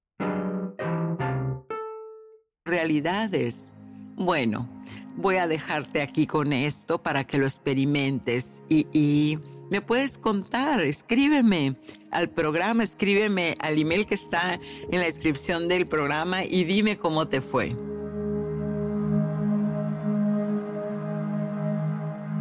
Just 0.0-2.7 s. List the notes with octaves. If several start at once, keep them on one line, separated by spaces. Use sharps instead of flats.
F#3 G3 D4 G#4 B4 D#5
E3 F3 G3 G4 C5 D#5
C#2 C3 G4 F5 A5
A4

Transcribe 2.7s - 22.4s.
realidades. Bueno, voy a dejarte aquí con esto para que lo experimentes y, y me puedes contar, escríbeme al programa, escríbeme al email que está en la descripción del programa y dime cómo te fue.